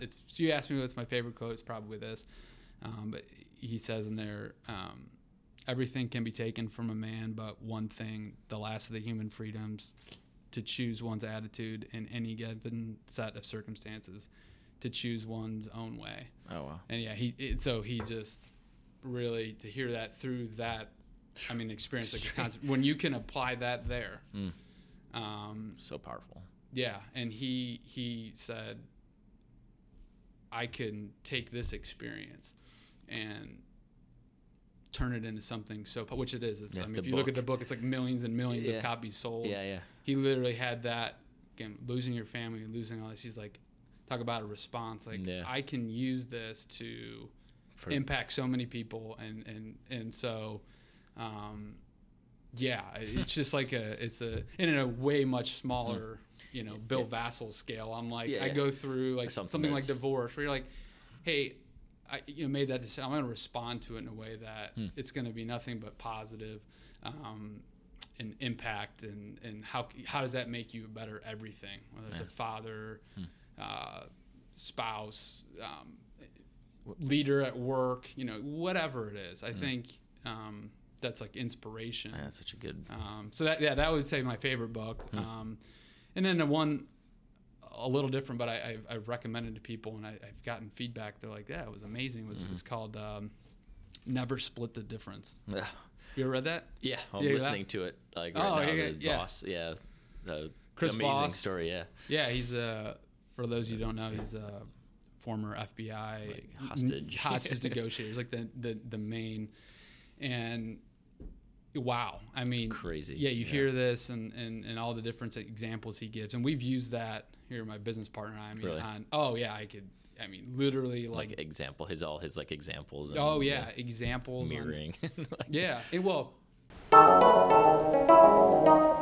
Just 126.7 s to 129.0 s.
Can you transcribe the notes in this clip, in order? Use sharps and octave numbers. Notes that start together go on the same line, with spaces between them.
D#3 A4
F#2
A3 B4
F#2
D#3 A4
D#3
D#3
C#4
F#2 E4
G#3
F#2
D#3
D#4